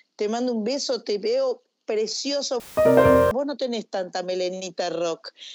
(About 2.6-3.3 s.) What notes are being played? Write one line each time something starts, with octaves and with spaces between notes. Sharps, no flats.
D#5
C3 A#4 D5
C5
F2 A#4 D5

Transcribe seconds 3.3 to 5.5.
Vos no tenés tanta melenita rock,